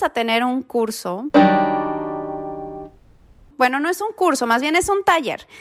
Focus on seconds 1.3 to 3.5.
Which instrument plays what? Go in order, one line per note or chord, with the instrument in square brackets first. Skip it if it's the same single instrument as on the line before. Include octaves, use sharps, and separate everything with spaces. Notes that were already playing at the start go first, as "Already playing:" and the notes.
[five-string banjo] D#3 F#3 G3 C#4 D4